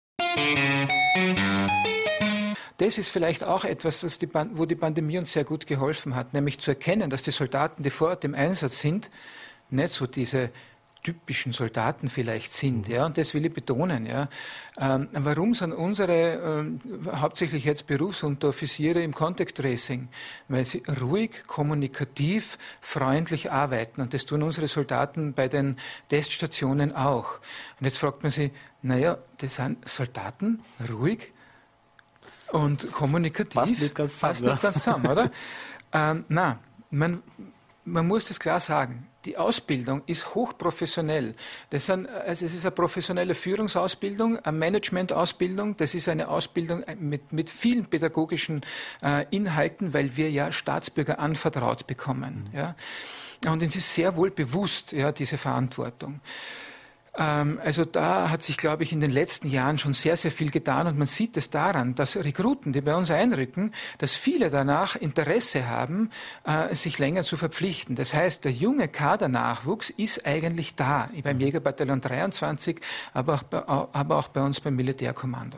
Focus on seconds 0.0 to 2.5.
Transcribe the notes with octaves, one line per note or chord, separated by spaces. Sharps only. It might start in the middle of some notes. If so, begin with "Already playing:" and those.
F4
D3
C#3
F#5
F#3
G2
G#5
A4
D#5
G#3